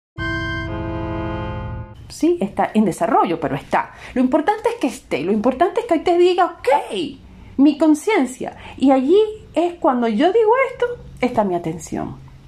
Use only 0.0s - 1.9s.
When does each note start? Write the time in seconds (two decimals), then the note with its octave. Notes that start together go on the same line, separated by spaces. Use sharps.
0.18 D#1 G#1 E4 C6 G6
0.68 F3 G#3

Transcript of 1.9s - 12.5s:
Sí, está en desarrollo, pero está. Lo importante es que esté, lo importante es que hoy te diga, ok, mi conciencia. Y allí es cuando yo digo esto, está mi atención.